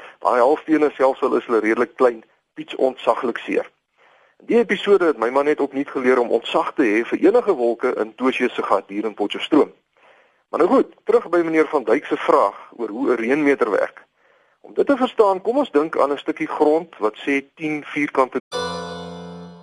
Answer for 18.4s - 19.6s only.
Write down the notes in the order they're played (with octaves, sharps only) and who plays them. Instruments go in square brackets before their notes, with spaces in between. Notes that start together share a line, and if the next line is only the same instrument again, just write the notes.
[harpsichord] F2 B4 D5 F#5 A5 D6